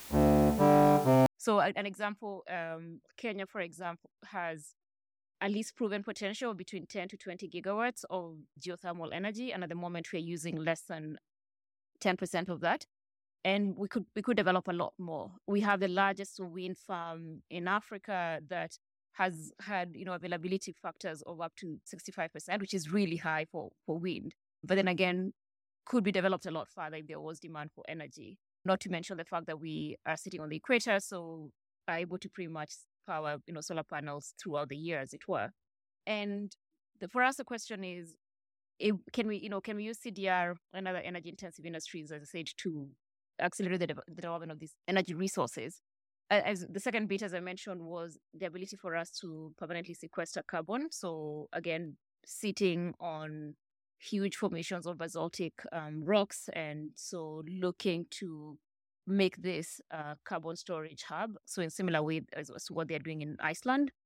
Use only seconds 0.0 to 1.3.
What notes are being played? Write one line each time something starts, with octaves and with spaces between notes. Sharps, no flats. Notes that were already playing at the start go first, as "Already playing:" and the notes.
D2
D3 G3
C3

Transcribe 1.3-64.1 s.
So, an example, um, Kenya, for example, has at least proven potential between 10 to 20 gigawatts of geothermal energy, and at the moment we're using less than 10% of that and we could we could develop a lot more. We have the largest wind farm in Africa that has had you know availability factors of up to 65%, which is really high for for wind. But then again, could be developed a lot further if there was demand for energy. Not to mention the fact that we are sitting on the equator, so are able to pretty much power you know solar panels throughout the year, as it were. And the, for us, the question is, it, can we you know can we use CDR and other energy intensive industries, as I said, to accelerate the, the development of these energy resources. As the second bit, as I mentioned, was the ability for us to permanently sequester carbon. So again, sitting on huge formations of basaltic um, rocks, and so looking to make this uh, carbon storage hub. So in similar way as, what they're doing in Iceland.